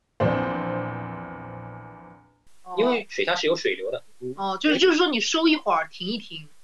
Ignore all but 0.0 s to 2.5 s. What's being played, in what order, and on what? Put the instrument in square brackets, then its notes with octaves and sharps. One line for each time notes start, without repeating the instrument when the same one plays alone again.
[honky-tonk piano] A#1 E2 C4 D4 C5